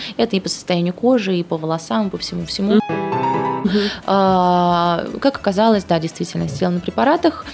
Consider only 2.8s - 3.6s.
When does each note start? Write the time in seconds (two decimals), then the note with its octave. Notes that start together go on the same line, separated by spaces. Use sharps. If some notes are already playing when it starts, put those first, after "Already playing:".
Already playing: G#5
2.89 E3 G3
3.12 C3 A5
3.23 A#5
3.34 E3 G3 B5
3.45 B5